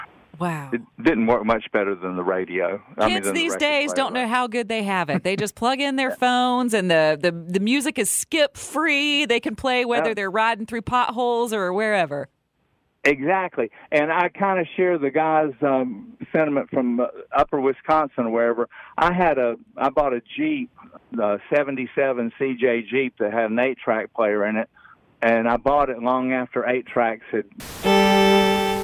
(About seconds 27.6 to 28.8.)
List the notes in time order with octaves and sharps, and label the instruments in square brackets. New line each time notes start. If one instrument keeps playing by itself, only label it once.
[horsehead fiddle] G3 [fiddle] G4 A4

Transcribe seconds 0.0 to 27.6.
Wow. It didn't work much better than the radio. I mean, Kids the these days player. don't know how good they have it. They just plug in their phones and the, the, the music is skip free. They can play whether Yeah. they're riding through potholes or wherever. Exactly, and I kind of share the guy's um, sentiment from uh, Upper Wisconsin or wherever. I had a, I bought a Jeep, the '77 CJ Jeep that had an eight-track player in it, and I bought it long after eight tracks had